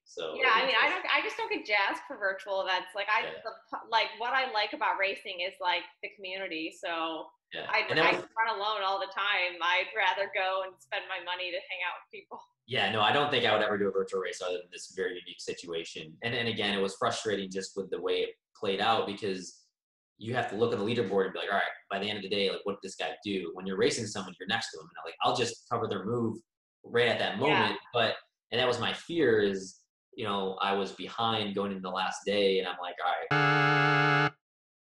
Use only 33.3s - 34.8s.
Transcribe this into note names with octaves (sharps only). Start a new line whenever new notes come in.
D3 G#4 F5 F#5 E6